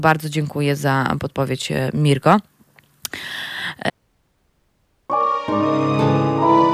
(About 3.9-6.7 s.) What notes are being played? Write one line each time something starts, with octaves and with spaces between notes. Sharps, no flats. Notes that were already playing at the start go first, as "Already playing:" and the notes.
A#4 C#5 D5 G#5
G#2 C#3 G#3 D#4 D5 D#6
D2 E3 A4
E4 B4 D5 A#5 B5